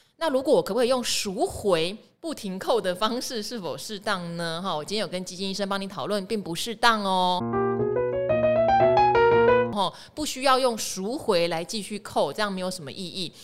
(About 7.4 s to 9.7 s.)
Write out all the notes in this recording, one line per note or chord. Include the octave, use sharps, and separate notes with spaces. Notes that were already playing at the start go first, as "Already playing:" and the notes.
Already playing: A#2
G4
B2 G#4
B4
C#5
A#2 D#5
D#5
E5
G5
B2 E5
G#5
A#4
A#2 A#4
B4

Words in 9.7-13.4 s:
哈，不需要用赎回来继续扣，这样没有什么意义。